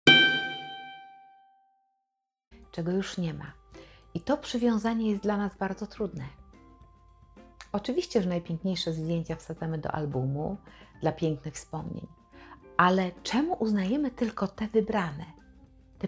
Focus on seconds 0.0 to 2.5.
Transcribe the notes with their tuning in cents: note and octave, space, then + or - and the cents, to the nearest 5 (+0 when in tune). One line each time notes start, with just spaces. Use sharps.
G5 -10